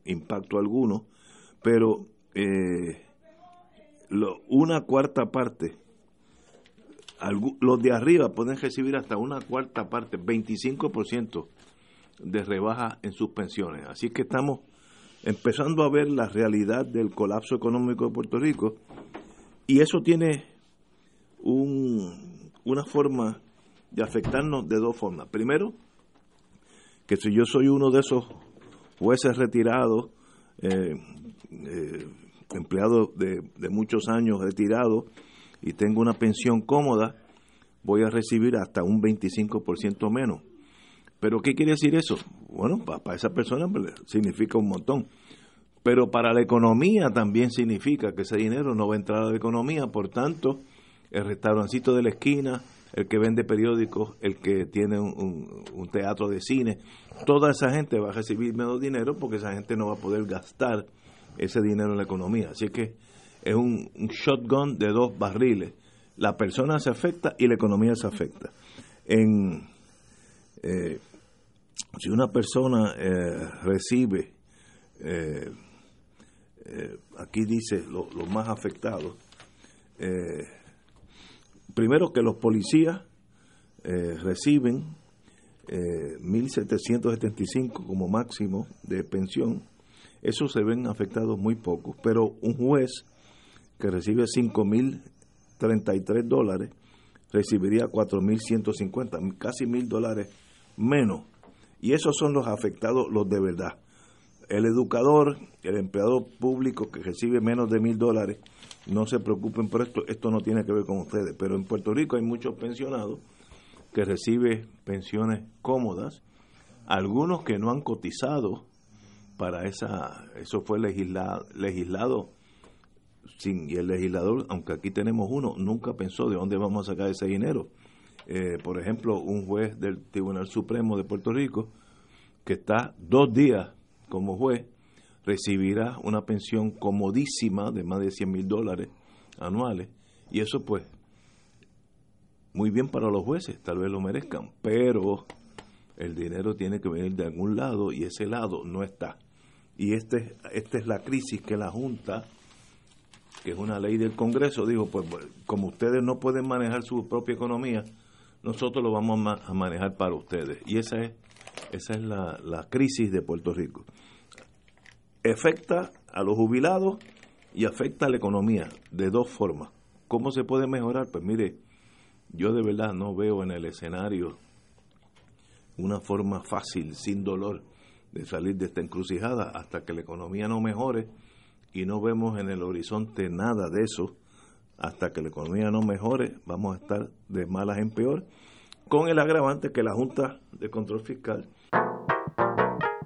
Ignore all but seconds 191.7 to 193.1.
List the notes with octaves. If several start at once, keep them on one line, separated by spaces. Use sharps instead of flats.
B2 F3 F#3 G#3 A3 B3
E4 F#4 G4 A#4 C5 D#5
A#2 F3 G3
B1 F#3 A3 D#4 A#4 B4
G#4 A#4 D#5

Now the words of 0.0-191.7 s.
impacto alguno, pero eh, una cuarta parte, los de arriba pueden recibir hasta una cuarta parte, 25% de rebaja en sus pensiones. Así que estamos empezando a ver la realidad del colapso económico de Puerto Rico y eso tiene un, una forma de afectarnos de dos formas. Primero, que si yo soy uno de esos jueces retirados, eh, eh, empleado de, de, muchos años retirado y tengo una pensión cómoda, voy a recibir hasta un 25% menos. ¿Pero qué quiere decir eso? Bueno, para, para esa persona pues, significa un montón. Pero para la economía también significa que ese dinero no va a entrar a la economía, por tanto, el restaurancito de la esquina, el que vende periódicos, el que tiene un, teatro de cine, toda esa gente va a recibir menos dinero porque esa gente no va a poder gastar ese dinero en la economía. Así que es un, un shotgun de dos barriles. La persona se afecta y la economía se afecta. En, eh, si una persona eh, recibe, eh, eh, aquí dice los lo más afectados, eh, primero que los policías eh, reciben eh, 1.775 como máximo de pensión, Eso se ven afectados muy pocos, pero un juez que recibe 5.033 dólares recibiría 4.150, casi mil dólares menos. Y esos son los afectados, los de verdad. El educador, el empleado público que recibe menos de mil dólares, no se preocupen por esto, esto no tiene que ver con ustedes. Pero en Puerto Rico hay muchos pensionados que reciben pensiones cómodas, algunos que no han cotizado para esa, eso fue legislado, legislado sin, y el legislador, aunque aquí tenemos uno, nunca pensó de dónde vamos a sacar ese dinero. Eh, por ejemplo, un juez del Tribunal Supremo de Puerto Rico, que está dos días como juez, recibirá una pensión comodísima de más de 100 mil dólares anuales. Y eso pues, muy bien para los jueces, tal vez lo merezcan, pero el dinero tiene que venir de algún lado y ese lado no está y este, esta es la crisis que la Junta, que es una ley del Congreso, dijo, pues como ustedes no pueden manejar su propia economía, nosotros lo vamos a manejar para ustedes. Y esa es, esa es la, la crisis de Puerto Rico. Afecta a los jubilados y afecta a la economía de dos formas. ¿Cómo se puede mejorar? Pues mire, yo de verdad no veo en el escenario una forma fácil, sin dolor, de salir de esta encrucijada hasta que la economía no mejore y no vemos en el horizonte nada de eso, hasta que la economía no mejore, vamos a estar de malas en peor, con el agravante que la Junta de Control Fiscal